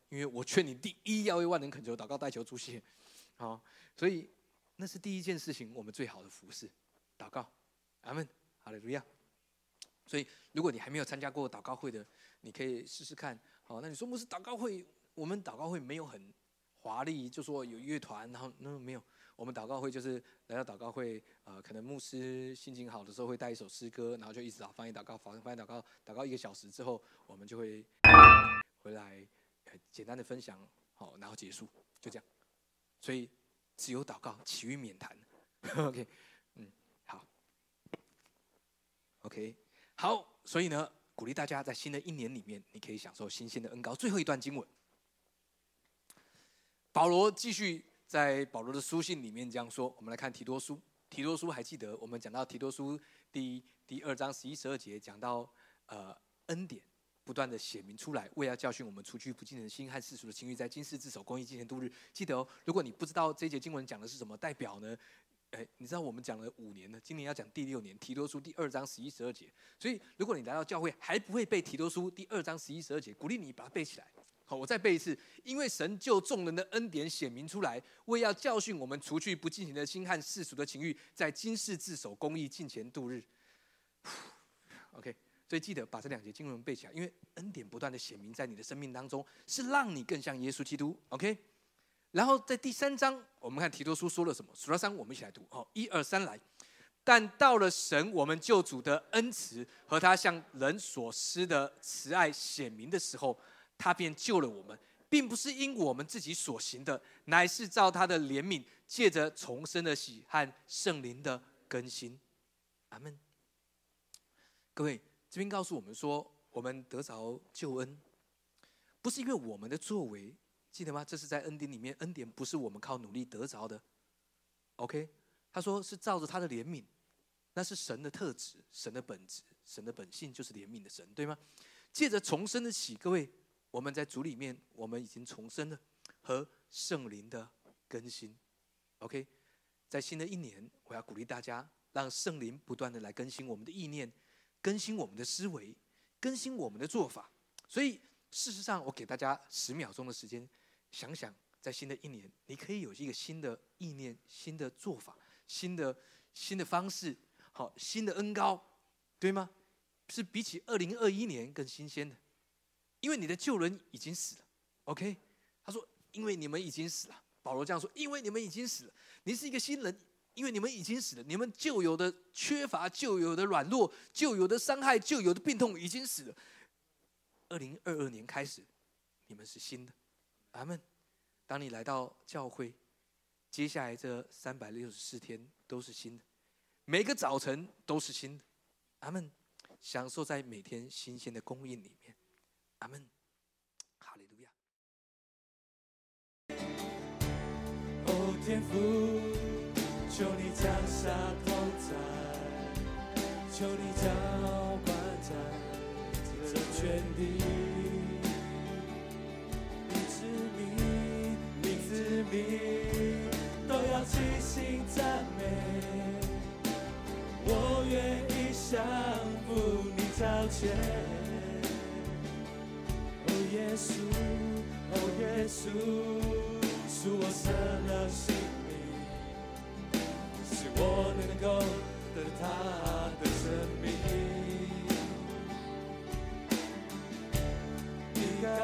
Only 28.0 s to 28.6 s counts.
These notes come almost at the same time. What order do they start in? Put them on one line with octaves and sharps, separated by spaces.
D#7 A6 D6 E6 E7